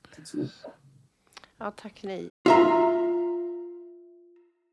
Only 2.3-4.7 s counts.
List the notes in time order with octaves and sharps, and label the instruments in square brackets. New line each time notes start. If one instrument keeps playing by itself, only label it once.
[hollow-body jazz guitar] F4 E5 A#5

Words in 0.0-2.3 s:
Tack så mycket. Ja, tack ni.